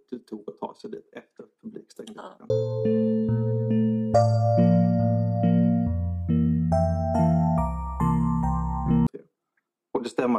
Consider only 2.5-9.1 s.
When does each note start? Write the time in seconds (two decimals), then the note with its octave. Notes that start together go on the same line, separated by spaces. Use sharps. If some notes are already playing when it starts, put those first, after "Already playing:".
Already playing: A#2 A4 C5
2.85 A3
3.29 A#2
3.71 A3
4.14 A2 D5 F5
4.58 F3 A#3
4.99 A2
5.43 F3 A#3
5.86 F2
6.29 E3 A#3
6.72 F2 E5 G5
7.14 E3 A#3 F5 A5
7.58 C2 A#5 D6
8.00 C3 E3 A#3 A5 C6
8.43 C2 G5 A#5
8.86 C3 E3 A#3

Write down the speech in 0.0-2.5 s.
det tog att ta sig dit efter att publik stängde klockan